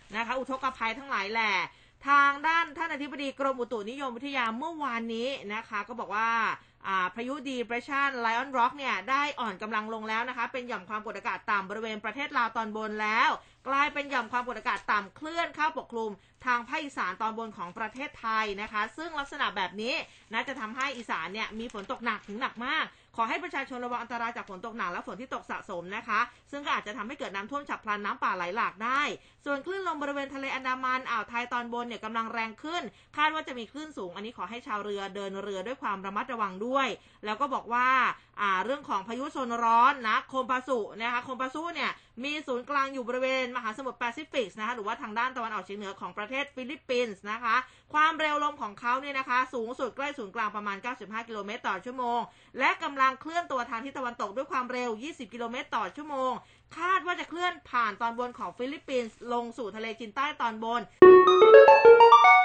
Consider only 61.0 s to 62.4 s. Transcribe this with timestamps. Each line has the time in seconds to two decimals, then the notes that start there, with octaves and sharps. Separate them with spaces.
61.02 F#4
61.27 D#6
61.42 A4
61.54 C#5
61.68 A5
61.85 A#4
62.00 A#5
62.12 D6
62.24 F#5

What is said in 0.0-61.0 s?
นะคะ อุทกภัยทั้งหลายแหละทางด้านท่านอธิบดีกรมอุตุนิยมวิทยาเมื่อวานนี้นะคะ ก็บอกว่าพายุดีเปรชันไลออนร็อกเนี่ยได้อ่อนกำลังลงแล้วนะคะ เป็นหย่อมความกดอากาศต่ำบริเวณประเทศลาวตอนบนแล้วกลายเป็นหย่อมความกดอากาศต่ำเคลื่อนเข้าปกคลุมทางภาคอีสานตอนบนของประเทศไทยนะคะ ซึ่งลักษณะแบบนี้น่าจะทำให้อีสานเนี่ยมีฝนตกหนักถึงหนักมากขอให้ประชาชนระวังอันตรายจากฝนตกหนักและฝนที่ตกสะสมนะคะ ซึ่งก็อาจจะทำให้เกิดน้ำท่วมฉับพลันน้ำป่าไหลหลากได้ส่วนคลื่นลมบริเวณทะเลอันดามันอ่าวไทยตอนบนเนี่ยกำลังแรงขึ้นคาดว่าจะมีคลื่นสูง อันนี้ขอให้ชาวเรือเดินเรือด้วยความระมัดระวังด้วยแล้วก็บอกว่าอ่าเรื่องของพายุโซนร้อนนะโคมปาสุนะคะโคมปาสุเนี่ยมีศูนย์กลางอยู่บริเวณมหาสมุทรแปซิฟิกนะคะหรือว่าทางด้านตะวันออกเฉียงเหนือของประเทศฟิลิปปินส์นะคะ ความเร็วลมของเขาเนี่ยนะคะ สูงสุดใกล้ศูนย์กลางประมาณ 95 กิโลเมตรต่อชั่วโมง และกำลังเคลื่อนตัวทางทิศตะวันตกด้วยความเร็ว 20 กิโลเมตรต่อชั่วโมง คาดว่าจะเคลื่อนผ่านตอนบนของฟิลิปปินส์ลงสู่ทะเลจีนใต้ตอนบน